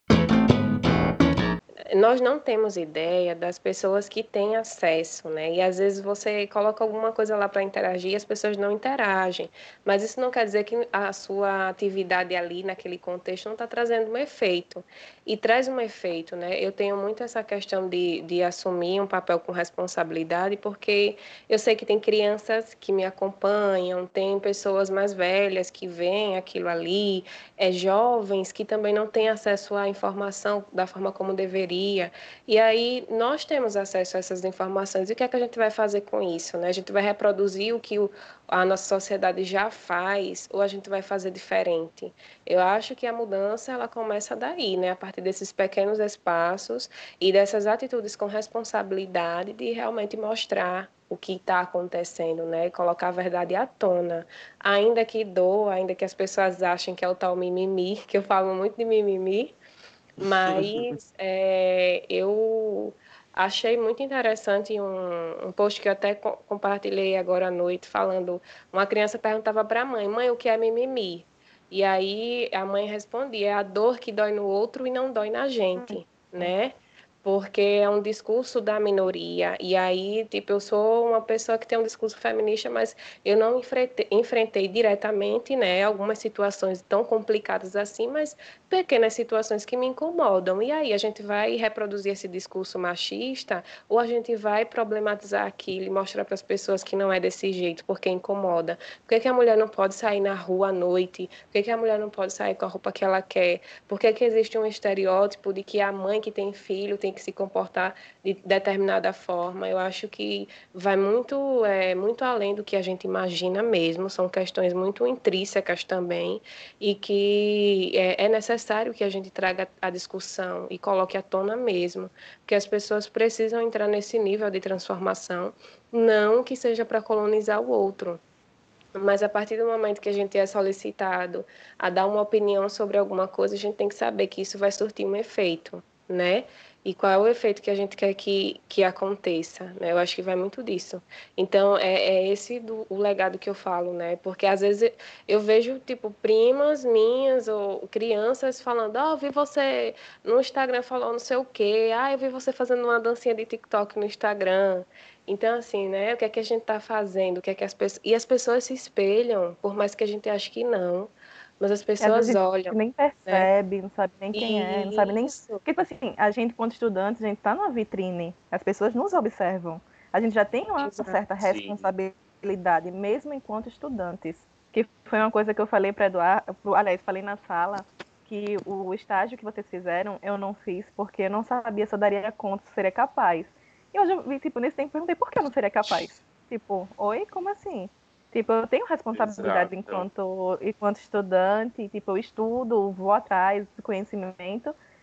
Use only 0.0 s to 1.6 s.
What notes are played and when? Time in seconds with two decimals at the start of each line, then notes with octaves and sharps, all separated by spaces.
0.10 E2 E3 A3
0.29 A1 A3 C4
0.48 G1 G#2 B3
0.83 E1 A1 D#2 A2
1.20 D#2 E3 C#4
1.37 A#1 G#2